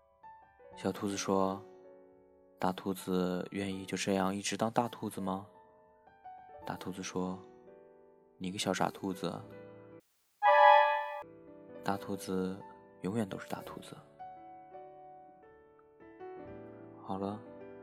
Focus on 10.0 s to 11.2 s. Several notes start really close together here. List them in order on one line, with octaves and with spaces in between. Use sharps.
G#5 B5 D5 A5